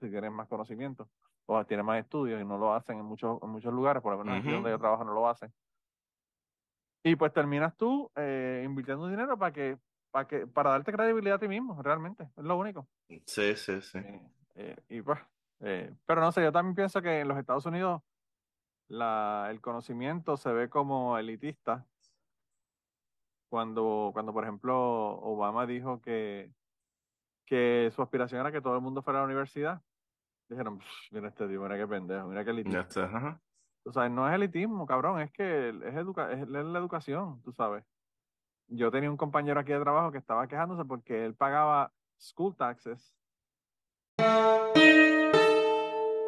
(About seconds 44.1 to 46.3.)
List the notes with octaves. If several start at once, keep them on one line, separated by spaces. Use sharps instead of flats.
A3
D#4
A4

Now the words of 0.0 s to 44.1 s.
si tienes más conocimiento o tienes más estudios y no lo hacen en muchos, en muchos lugares, por lo menos aquí donde yo trabajo no lo hacen. Y pues terminas tú eh, invirtiendo dinero para que, para que, para darte credibilidad a ti mismo, realmente, es lo único. Sí, sí, sí. Eh, eh, y pues, eh, pero no sé, yo también pienso que en los Estados Unidos la, el conocimiento se ve como elitista cuando, cuando por ejemplo, Obama dijo que, que su aspiración era que todo el mundo fuera a la universidad. Dijeron, "Psh, mira este tío, mira qué pendejo, mira qué Ya elitista. está. ajá. O sea, no es elitismo, cabrón, es que es, educa es la educación, tú sabes. Yo tenía un compañero aquí de trabajo que estaba quejándose porque él pagaba school taxes